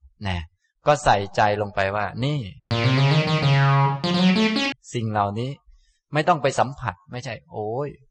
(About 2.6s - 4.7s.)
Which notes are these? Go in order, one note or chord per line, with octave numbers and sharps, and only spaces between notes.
A#2
C3
C#3
D#3
D#3
C#3
F3
F3
F#3
A3
C#4